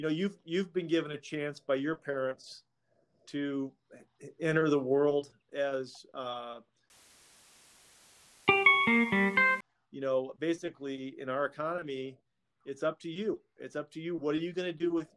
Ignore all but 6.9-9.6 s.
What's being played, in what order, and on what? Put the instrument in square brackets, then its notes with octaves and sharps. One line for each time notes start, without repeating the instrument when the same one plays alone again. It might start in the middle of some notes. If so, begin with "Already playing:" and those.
[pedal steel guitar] G4
C#6
A#3
G3
C5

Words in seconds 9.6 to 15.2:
you know basically in our economy it's up to you. It's up to you. What are you going to do with